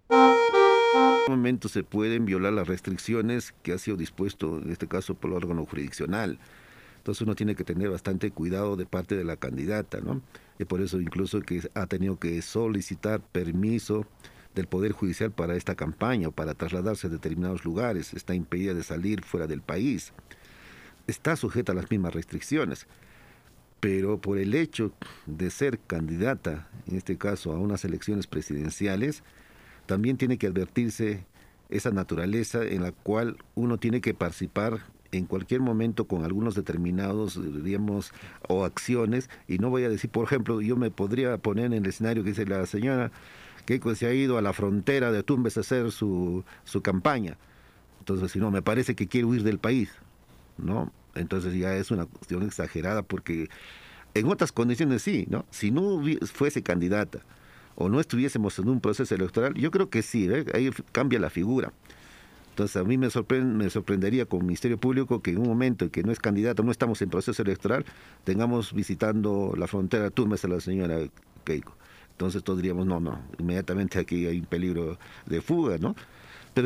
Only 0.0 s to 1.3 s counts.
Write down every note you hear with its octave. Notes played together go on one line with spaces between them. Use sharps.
C4 A#4
G4 A#4
C4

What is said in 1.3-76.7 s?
momento se pueden violar las restricciones que ha sido dispuesto, en este caso, por el órgano jurisdiccional. Entonces uno tiene que tener bastante cuidado de parte de la candidata, ¿no? Y por eso incluso que ha tenido que solicitar permiso del Poder Judicial para esta campaña o para trasladarse a determinados lugares, está impedida de salir fuera del país, está sujeta a las mismas restricciones pero por el hecho de ser candidata, en este caso a unas elecciones presidenciales, también tiene que advertirse esa naturaleza en la cual uno tiene que participar en cualquier momento con algunos determinados, digamos, o acciones, y no voy a decir, por ejemplo, yo me podría poner en el escenario que dice la señora que se ha ido a la frontera de Tumbes a hacer su, su campaña. Entonces, si no, me parece que quiere huir del país, ¿no? Entonces ya es una cuestión exagerada porque en otras condiciones sí, ¿no? Si no fuese candidata o no estuviésemos en un proceso electoral, yo creo que sí, ¿eh? ahí cambia la figura. Entonces a mí me, me sorprendería como Ministerio Público que en un momento en que no es candidato, no estamos en proceso electoral, tengamos visitando la frontera Tumbes a la señora Keiko. Entonces todos diríamos, no, no, inmediatamente aquí hay un peligro de fuga, ¿no? Pero